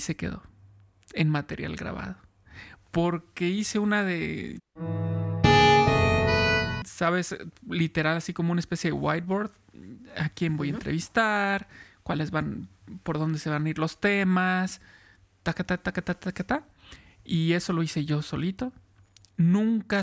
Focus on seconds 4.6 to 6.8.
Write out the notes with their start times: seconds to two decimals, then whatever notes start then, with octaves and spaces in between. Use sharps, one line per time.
4.77 G#2 E3
5.44 C#3 A#3 B3 D4 G#4
5.87 F#1 E2 B2 A3 D#5
6.27 B4